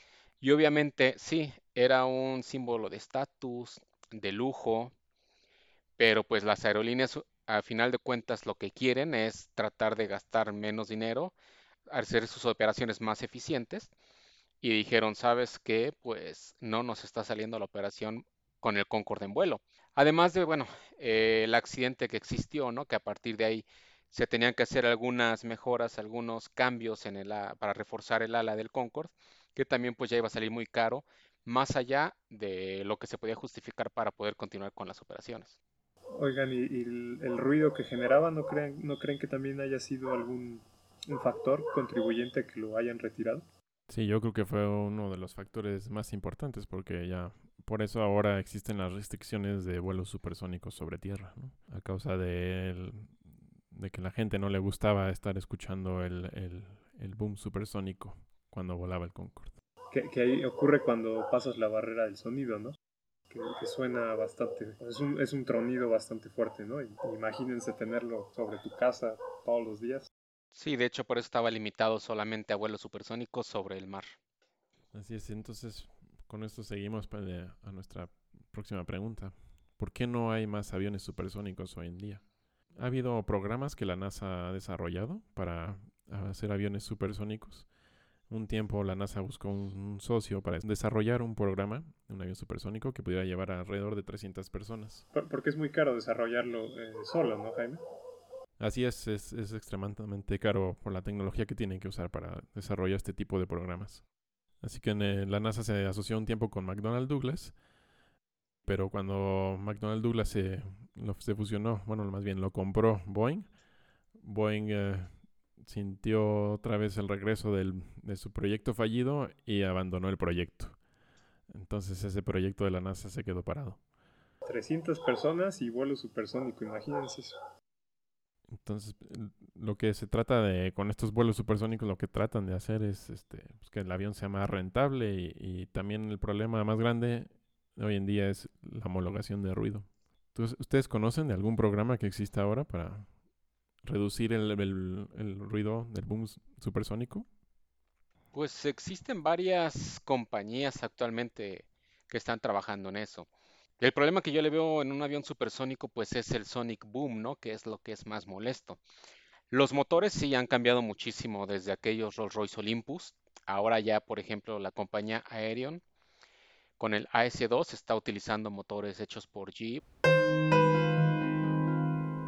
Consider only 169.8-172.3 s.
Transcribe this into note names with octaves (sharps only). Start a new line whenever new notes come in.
D#3 C5
C4
G#3 B4
F4
D#3
C4
G#3
F4